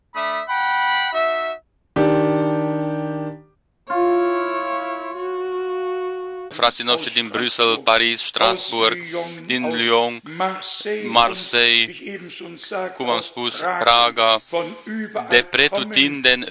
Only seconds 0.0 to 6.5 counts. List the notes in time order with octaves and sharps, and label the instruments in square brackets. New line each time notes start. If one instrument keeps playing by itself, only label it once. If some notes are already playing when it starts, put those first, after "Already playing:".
[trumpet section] A3 D4 E5 B5 D#6
F#5 G5 B5
D#4 F#4 E5
[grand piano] D#3 D4 G4
[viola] E4 C#5 [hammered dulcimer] F4
[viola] F#4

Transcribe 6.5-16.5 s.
frații noștri din Bruxelles, Paris, Strasbourg, din Lyon, Marseille, cum am spus, Praga, de pretutindeni